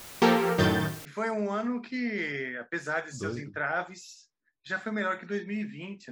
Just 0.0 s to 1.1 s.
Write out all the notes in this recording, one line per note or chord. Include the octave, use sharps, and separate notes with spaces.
F3 A#3 G4 A4 A#4
F#2 A2 D#3 G6 A6